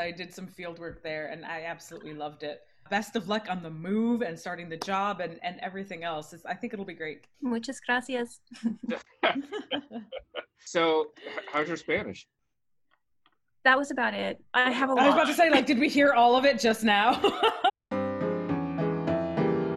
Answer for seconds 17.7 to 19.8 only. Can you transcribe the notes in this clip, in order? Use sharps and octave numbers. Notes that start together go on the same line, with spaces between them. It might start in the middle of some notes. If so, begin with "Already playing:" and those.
G2 C4
F3 G#3
E2 C#4
E3 G#3
F2 E4
C#3 E3 G3 A#3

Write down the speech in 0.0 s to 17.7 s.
I did some field work there, and I absolutely loved it best of luck on the move and starting the job and, and everything else. It's, I think it'll be great. Muchas gracias. so, how's your Spanish? That was about it. I have a I was about to say, like, did we hear all of it just now?